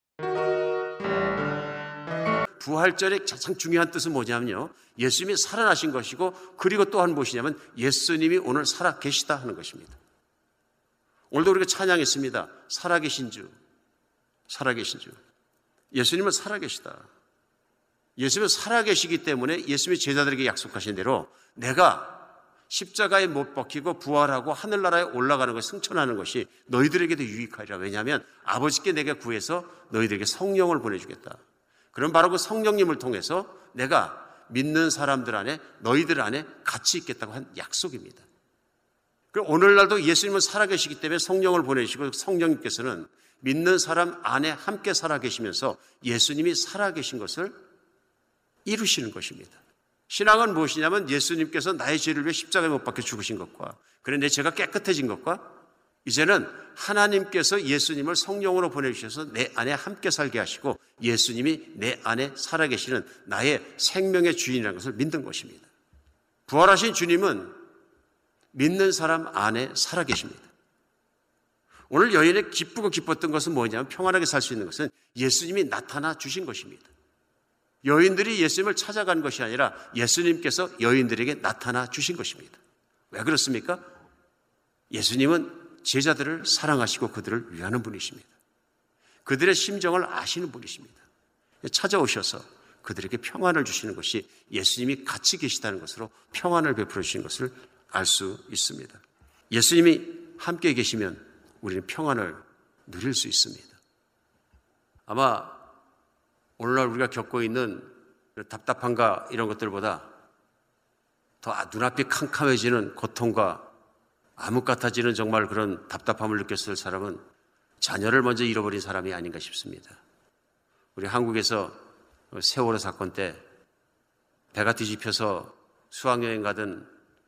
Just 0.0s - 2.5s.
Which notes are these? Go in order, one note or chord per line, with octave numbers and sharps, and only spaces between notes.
D#3 F#4
F#4 A#4 D#5
A1 G3
D3 F6
E3 D#5
A1 A3 C#6 C#7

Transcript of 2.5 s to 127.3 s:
부활절의 가장 중요한 뜻은 뭐냐면요. 예수님이 살아나신 것이고 그리고 또한 무엇이냐면 예수님이 오늘 살아 계시다 하는 것입니다. 오늘도 우리가 찬양했습니다. 살아 계신 주. 살아 계신 주. 예수님은 살아 계시다. 예수님은 살아 계시기 때문에 예수님이 제자들에게 약속하신 대로 내가 십자가에 못 박히고 부활하고 하늘나라에 올라가는 것을 승천하는 것이 너희들에게도 유익하리라. 왜냐하면 아버지께 내가 구해서 너희들에게 성령을 보내주겠다. 그럼 바로 그 성령님을 통해서 내가 믿는 사람들 안에 너희들 안에 같이 있겠다고 한 약속입니다. 오늘날도 예수님은 살아계시기 때문에 성령을 보내시고 성령님께서는 믿는 사람 안에 함께 살아계시면서 예수님이 살아계신 것을 이루시는 것입니다. 신앙은 무엇이냐면 예수님께서 나의 죄를 위해 십자가에 못 박혀 죽으신 것과 내 죄가 깨끗해진 것과 이제는 하나님께서 예수님을 성령으로 보내주셔서 내 안에 함께 살게 하시고 예수님이 내 안에 살아계시는 나의 생명의 주인이라는 것을 믿는 것입니다. 부활하신 주님은 믿는 사람 안에 살아계십니다. 오늘 여인의 기쁘고 기뻤던 것은 뭐냐면 평안하게 살수 있는 것은 예수님이 나타나 주신 것입니다. 여인들이 예수님을 찾아간 것이 아니라 예수님께서 여인들에게 나타나 주신 것입니다. 왜 그렇습니까? 예수님은 제자들을 사랑하시고 그들을 위하는 분이십니다. 그들의 심정을 아시는 분이십니다. 찾아오셔서 그들에게 평안을 주시는 것이 예수님이 같이 계시다는 것으로 평안을 베풀어 주시는 것을 알수 있습니다. 예수님이 함께 계시면 우리는 평안을 누릴 수 있습니다. 아마 오늘날 우리가 겪고 있는 답답함과 이런 것들보다 더 눈앞이 캄캄해지는 고통과 암흑 같아지는 정말 그런 답답함을 느꼈을 사람은 자녀를 먼저 잃어버린 사람이 아닌가 싶습니다. 우리 한국에서 세월호 사건 때 배가 뒤집혀서 수학여행 가던